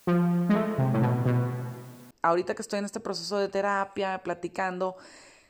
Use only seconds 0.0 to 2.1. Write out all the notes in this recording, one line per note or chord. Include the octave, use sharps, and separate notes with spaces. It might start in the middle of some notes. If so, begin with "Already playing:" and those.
F3
G#3
A3
C3
A2
B2
B2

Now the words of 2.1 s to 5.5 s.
Ahorita que estoy en este proceso de terapia, platicando,